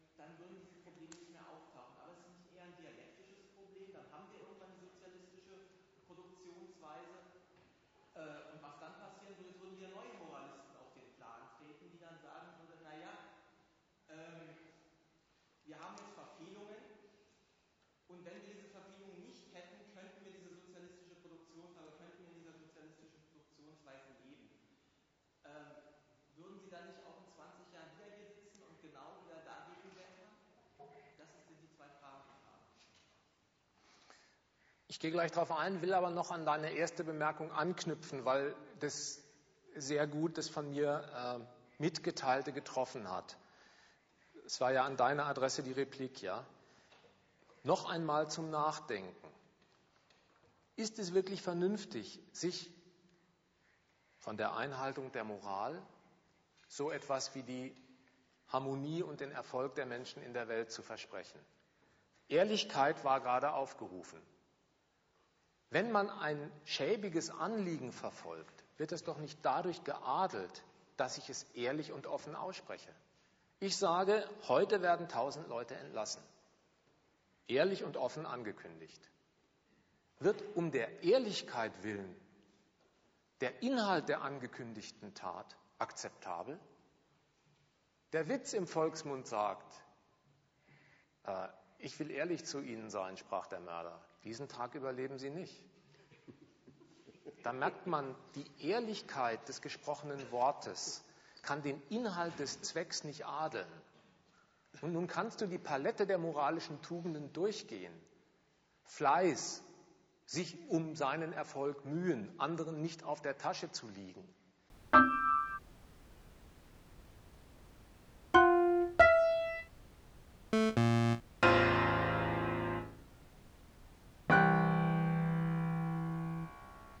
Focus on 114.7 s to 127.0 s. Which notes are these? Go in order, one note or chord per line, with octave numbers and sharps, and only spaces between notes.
D6 E6 G6
F4 F#5 C6 F#6
E5 F6 B6
A3
A#2
A1 E2 F4 C5 F6 D#7
C2 E3 G5 F#6